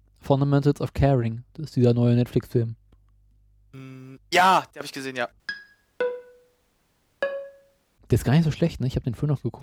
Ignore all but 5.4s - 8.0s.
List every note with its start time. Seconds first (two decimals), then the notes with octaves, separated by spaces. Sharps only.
5.49 G#6
6.00 B4
7.22 C#5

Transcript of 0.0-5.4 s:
Fundamentals of Caring. Das ist dieser neue Netflix-Film. Hm, Ja, die habe ich gesehen, ja.